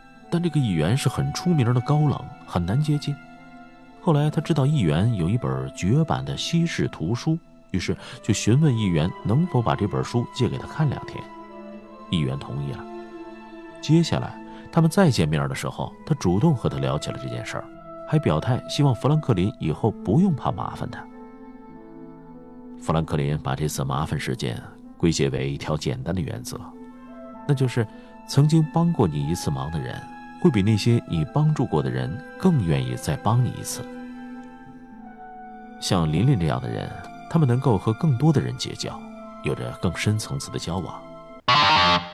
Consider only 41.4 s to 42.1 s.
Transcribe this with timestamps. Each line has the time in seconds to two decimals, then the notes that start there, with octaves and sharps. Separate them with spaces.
41.48 B2
41.55 D3
41.62 G2
41.69 D#3
41.76 F2